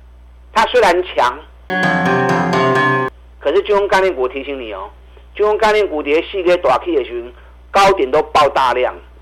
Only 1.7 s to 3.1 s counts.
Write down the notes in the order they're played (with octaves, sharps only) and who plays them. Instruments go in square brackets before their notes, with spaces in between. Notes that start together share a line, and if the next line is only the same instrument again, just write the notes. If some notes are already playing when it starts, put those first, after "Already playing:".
Already playing: [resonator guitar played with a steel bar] F#3
F2
C3
F2
C3
C3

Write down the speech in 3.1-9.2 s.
可是军工概念股提醒你哦，军工概念股跌细给短 K 的群 高点都爆大量，